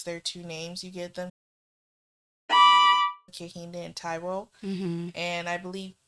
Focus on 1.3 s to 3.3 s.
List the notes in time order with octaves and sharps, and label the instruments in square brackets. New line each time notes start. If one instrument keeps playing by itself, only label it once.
[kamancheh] B5 D6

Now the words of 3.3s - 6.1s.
Kehinde and Taiwo, Mhm. and I believe